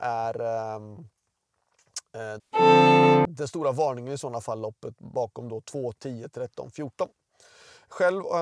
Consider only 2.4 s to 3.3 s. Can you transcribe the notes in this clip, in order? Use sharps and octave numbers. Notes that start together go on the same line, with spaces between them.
D3 F3 C4 A4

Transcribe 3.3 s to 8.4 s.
den stora varningen i sådana fall loppet bakom då 2, 10, 13, 14. Själv har